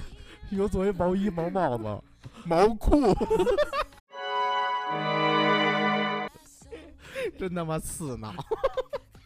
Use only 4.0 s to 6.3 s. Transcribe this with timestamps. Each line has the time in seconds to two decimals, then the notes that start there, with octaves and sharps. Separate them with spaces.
4.14 G#4 C#5 F#5 B5
4.91 D#3 G#3 D5 F#5 B5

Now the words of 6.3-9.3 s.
真他妈刺挠。